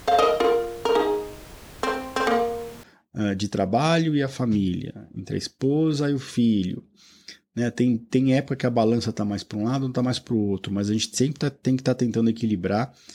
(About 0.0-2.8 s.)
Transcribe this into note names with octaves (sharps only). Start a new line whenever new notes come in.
C5 F5
A#4 D#5
F4 A#4
A#4
D#4 G#4
C4
C4
A#3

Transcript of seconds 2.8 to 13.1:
uh, de trabalho e a família, entre a esposa e o filho, né? Tem, tem época que a balança está mais para um lado, não está mais para o outro, mas a gente sempre tá, tem que estar tá tentando equilibrar